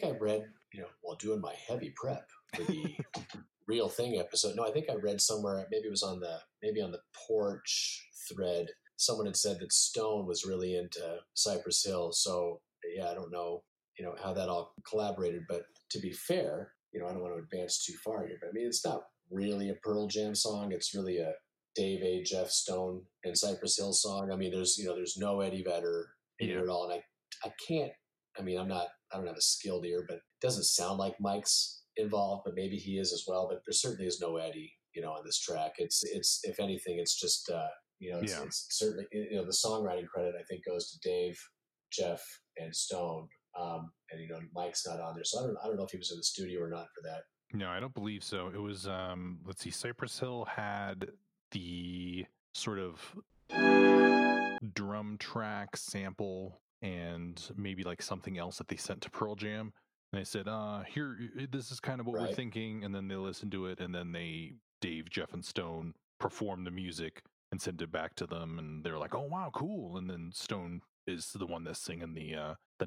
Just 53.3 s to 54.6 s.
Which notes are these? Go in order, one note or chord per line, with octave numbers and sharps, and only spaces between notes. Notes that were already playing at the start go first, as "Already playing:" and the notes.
E3 G3 B3 D4 G#5
G#5